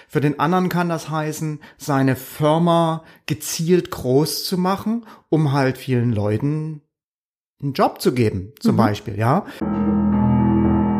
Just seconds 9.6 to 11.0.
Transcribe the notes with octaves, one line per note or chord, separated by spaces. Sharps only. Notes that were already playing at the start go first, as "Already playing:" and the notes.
E1
E1
B2
E2
E1